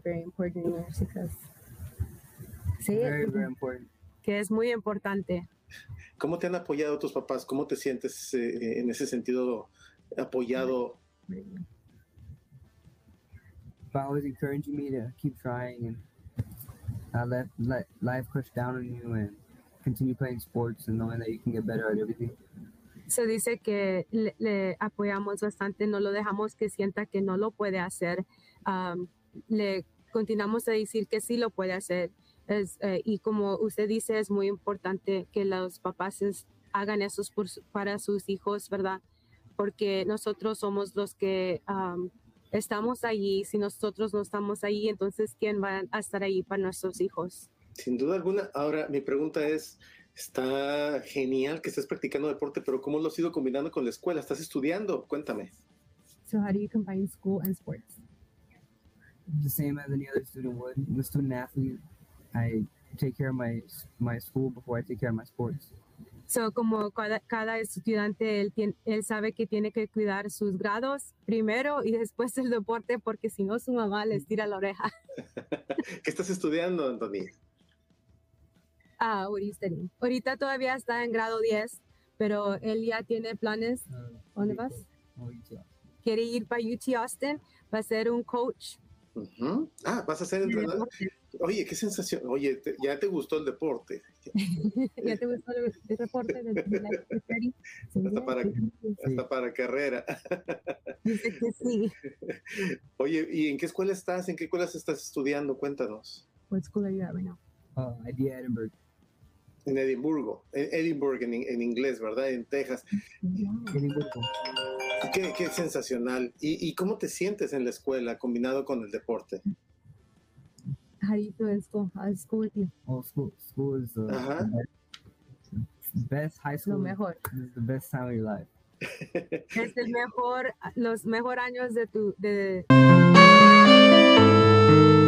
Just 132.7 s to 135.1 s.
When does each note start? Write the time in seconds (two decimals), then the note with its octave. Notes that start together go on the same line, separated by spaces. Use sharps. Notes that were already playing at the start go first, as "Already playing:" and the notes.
Already playing: C3 C5
132.89 F3
133.15 G#3 C#5
133.40 G#3
133.67 C4 D5
133.91 E4
134.17 G#2 A4
134.44 G#2
134.69 D#3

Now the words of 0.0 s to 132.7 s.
very important in your success Say it. Very, very important. Que es muy importante ¿Cómo te han apoyado tus papás? ¿Cómo te sientes eh, en ese sentido apoyado? But always encouraging me to keep trying and not let let life push down on you and continue playing sports and knowing that you can get better at everything. se dice que le, le apoyamos bastante, no lo dejamos que sienta que no lo puede hacer. Am, le continuamos a decir que sí lo puede hacer. Es, eh, y como usted dice, es muy importante que los papás es- hagan eso para sus hijos, ¿verdad? Porque nosotros somos los que am, estamos allí. Si nosotros no estamos allí, entonces ¿quién va a estar allí para nuestros hijos? Sin duda alguna. Ahora, mi pregunta es, está genial que estés practicando deporte, pero ¿cómo lo has ido combinando con la escuela? ¿Estás estudiando? Cuéntame. So how do you combine school and sports? The same as any other student would. I'm a student athlete. I take care of my my school before I take care of my sports. So, como cada, cada estudiante, él, tien- él sabe que tiene que cuidar sus grados primero y después el deporte, porque si no, su mamá les tira la oreja. ¿Qué estás estudiando, Antonio? Ah, what are you studying? Ahorita todavía está en grado 10, pero él ya tiene planes. ¿Dónde vas? Quiere ir para UT Austin, va a ser un coach. Ujú. Ah, vas a ser entrenador. Oye, qué sensación. Oye, te- ya te gustó el deporte. ¿Ya te gustó el, el reporte de? Sí, Hasta para, hasta para carrera. Dice que sí. Oye, ¿y en qué escuela estás? ¿En qué escuelas estás estudiando? Cuéntanos. What school are you at right now? Uh, ID Edinburgh. En Edimburgo. En Edinburgh en, en inglés, ¿verdad? En Texas. Qué, qué sensacional. ¿Y, ¿Y cómo te sientes en la escuela combinado con el deporte? How do you feel in school? How's school with you? Oh, school school is the Ajá. best high school. mejor. This is the best time of your life. es el mejor, los mejores años de, tu, de,